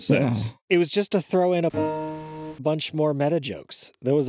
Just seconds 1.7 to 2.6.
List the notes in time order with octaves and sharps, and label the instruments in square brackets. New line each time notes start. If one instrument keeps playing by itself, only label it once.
[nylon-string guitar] D#3 D#4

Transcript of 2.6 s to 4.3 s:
bunch more meta jokes. That was